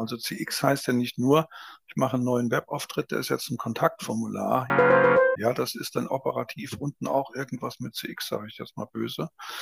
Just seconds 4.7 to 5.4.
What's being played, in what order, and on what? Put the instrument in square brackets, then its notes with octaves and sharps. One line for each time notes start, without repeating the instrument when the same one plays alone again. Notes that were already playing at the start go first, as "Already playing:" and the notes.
Already playing: [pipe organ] C#3 F#3 A#3 C#4 F4
[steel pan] B4
C5
B4
C5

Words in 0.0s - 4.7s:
Also CX heißt ja nicht nur, ich mache einen neuen Webauftritt, der ist jetzt ein Kontaktformular.